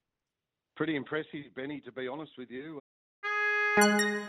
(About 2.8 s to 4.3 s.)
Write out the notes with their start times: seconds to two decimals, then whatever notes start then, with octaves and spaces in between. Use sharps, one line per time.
3.24 G#4
3.77 G#3 F#6
3.99 A#6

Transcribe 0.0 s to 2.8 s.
Pretty impressive, Benny, to be honest with you.